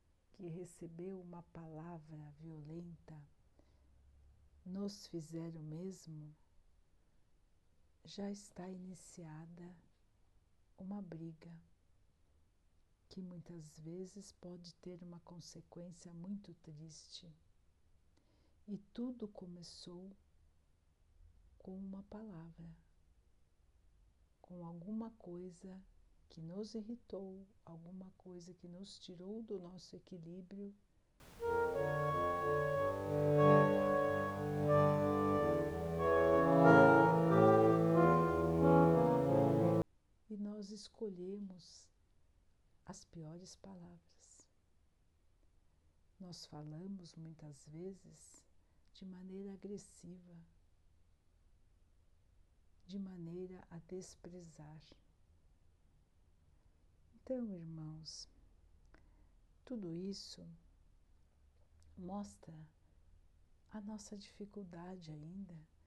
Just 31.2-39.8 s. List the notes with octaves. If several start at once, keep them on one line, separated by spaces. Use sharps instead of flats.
F2 A#4
D3 C#5
F2
D3
G2
D3
G2 C#5
D3
G2
D3
G2 D5
D3
E2
E2
E3 C#5
C#3
A2 A#4
E3
A2 G4
E3
E2 F4
E2
E3 C#4
C#3 A#3
A2 F3
E3
E3 F3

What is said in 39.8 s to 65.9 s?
e nós escolhemos as piores palavras. Nós falamos muitas vezes de maneira agressiva, de maneira a desprezar. Então, irmãos, tudo isso mostra a nossa dificuldade ainda